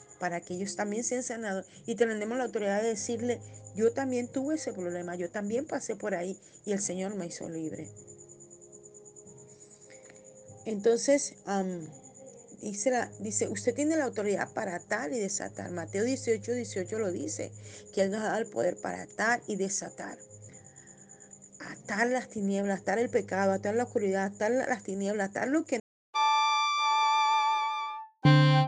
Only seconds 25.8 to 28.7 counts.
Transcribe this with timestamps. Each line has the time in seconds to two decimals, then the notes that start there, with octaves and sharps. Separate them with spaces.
26.16 A5 D6
26.81 A5
28.25 D3 C4 G5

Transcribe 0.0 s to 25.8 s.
para que ellos también sean sanados y tenemos la autoridad de decirle, yo también tuve ese problema, yo también pasé por ahí y el Señor me hizo libre. Entonces, dice, dice, usted tiene la autoridad para atar y desatar. Mateo 18, 18 lo dice, que Él nos da el poder para atar y desatar. Atar las tinieblas, atar el pecado, atar la oscuridad, atar las tinieblas, atar lo que